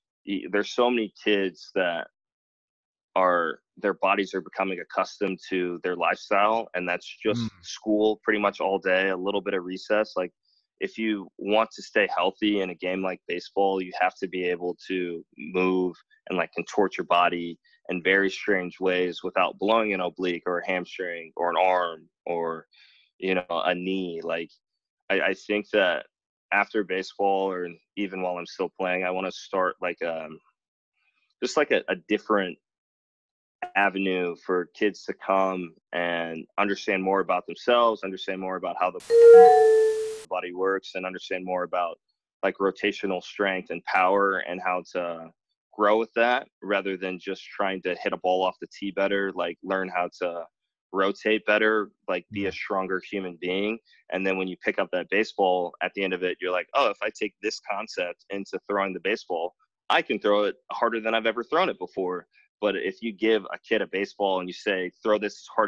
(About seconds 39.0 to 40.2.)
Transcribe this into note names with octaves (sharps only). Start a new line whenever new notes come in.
A#4
A#4
F#5
A4